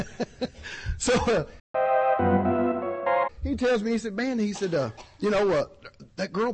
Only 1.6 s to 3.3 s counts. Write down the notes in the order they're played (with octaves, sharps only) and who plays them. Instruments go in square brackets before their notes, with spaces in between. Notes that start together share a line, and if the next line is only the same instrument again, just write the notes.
[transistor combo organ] C5 D#5 E5 G5
F#2 G3 B3 F4 B4 F#5
B3 F4 E5
C#5
C5 C#5 F5 G#5 A#5 C6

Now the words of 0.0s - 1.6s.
so uh,